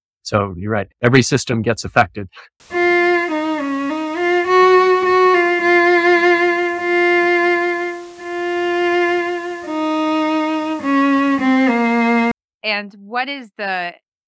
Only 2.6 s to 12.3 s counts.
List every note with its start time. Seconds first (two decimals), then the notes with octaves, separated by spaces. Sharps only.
2.73 F4
3.31 D#4
3.60 C#4
3.89 D#4
4.17 F4
4.47 F#4
5.05 F#4
5.34 F4
5.62 F4
6.78 F4
8.22 F4
9.67 D#4
10.82 C#4
11.40 C4
11.69 A#3